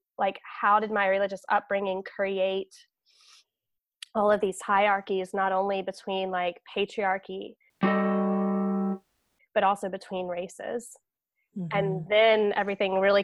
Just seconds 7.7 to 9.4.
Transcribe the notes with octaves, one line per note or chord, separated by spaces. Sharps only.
G3 F#4 A4 D#5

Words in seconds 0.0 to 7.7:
like how did my religious upbringing create all of these hierarchies not only between like patriarchy